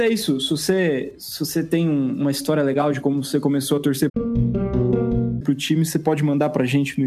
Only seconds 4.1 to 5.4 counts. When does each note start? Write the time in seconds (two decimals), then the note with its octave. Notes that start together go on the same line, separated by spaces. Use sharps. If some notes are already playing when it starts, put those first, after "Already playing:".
4.16 A#3
4.35 B1
4.54 G3
4.73 B2
4.93 A#3
5.11 B1